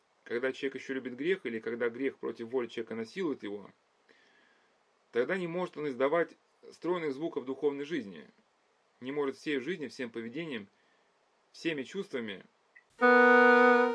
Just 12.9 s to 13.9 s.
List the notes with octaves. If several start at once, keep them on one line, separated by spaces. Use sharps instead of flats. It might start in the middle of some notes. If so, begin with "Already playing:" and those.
B3 A#4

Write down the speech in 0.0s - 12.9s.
когда человек еще любит грех или когда грех против воли человека насилует его, тогда не может он издавать стройных звуков духовной жизни, не может всей жизни, всем поведением, всеми чувствами